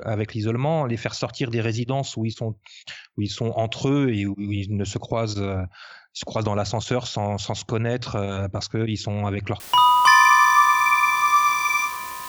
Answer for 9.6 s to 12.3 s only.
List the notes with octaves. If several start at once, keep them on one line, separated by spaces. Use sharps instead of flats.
B5 D#6
C6 D6 A6